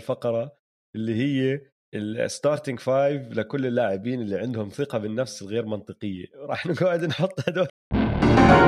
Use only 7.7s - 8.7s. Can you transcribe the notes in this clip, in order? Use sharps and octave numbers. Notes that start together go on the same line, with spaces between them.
C2 A2 C3
D1
C2 A#2 D3
A1 F3 C4 C#4
E2 B2 D#3 F4 G#4 A#4 C#5 F#5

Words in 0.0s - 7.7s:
فقره اللي هي ال starting five لكل اللاعبين اللي عندهم ثقة بالنفس الغير منطقية. راح نقعد نحط هدول